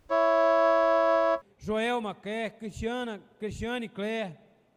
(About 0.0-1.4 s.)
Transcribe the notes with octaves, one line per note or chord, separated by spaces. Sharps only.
E4 C#5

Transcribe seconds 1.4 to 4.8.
Joelma Claire, Cristiana, Cristiane Claire,